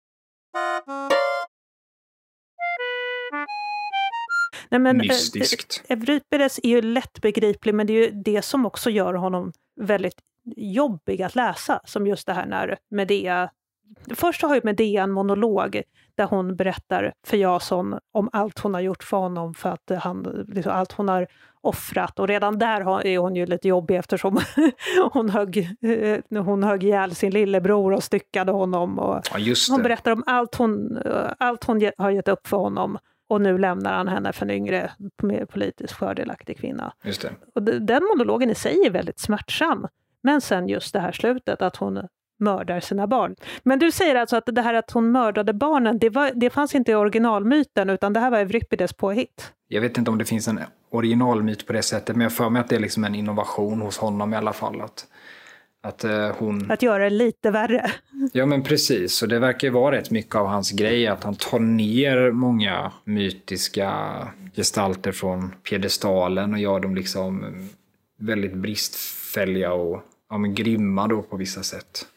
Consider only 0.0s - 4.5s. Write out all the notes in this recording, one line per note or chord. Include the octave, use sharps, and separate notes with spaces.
F4 D#5 F#5
C#4
A#4 C#5 D5 F5 C6
F5
B4
D4
G#5
G5
A#5
F6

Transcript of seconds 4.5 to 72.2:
Nej, men, eh, Mystiskt. Euripides är ju lättbegriplig, men det är ju det som också gör honom väldigt jobbig att läsa. Som just det här när Medea Först har ju Medea en monolog där hon berättar för Jason om allt hon har gjort för honom, för att han, liksom, allt hon har offrat. Och redan där är hon ju lite jobbig eftersom hon, högg, eh, hon högg ihjäl sin lillebror och styckade honom. Och ja, hon berättar om allt hon, allt hon har gett upp för honom. Och nu lämnar han henne för en yngre, mer politiskt fördelaktig kvinna. Och den monologen i sig är väldigt smärtsam. Men sen just det här slutet, att hon mördar sina barn. Men du säger alltså att det här att hon mördade barnen, det, var, det fanns inte i originalmyten, utan det här var Euripides påhitt? Jag vet inte om det finns en originalmyt på det sättet, men jag för mig att det är liksom en innovation hos honom i alla fall. Att, att, uh, hon... att göra det lite värre. Ja, men precis. Och det verkar ju vara rätt mycket av hans grej, att han tar ner många mytiska gestalter från piedestalen och gör dem liksom väldigt bristfälliga och ja, men grymma då på vissa sätt.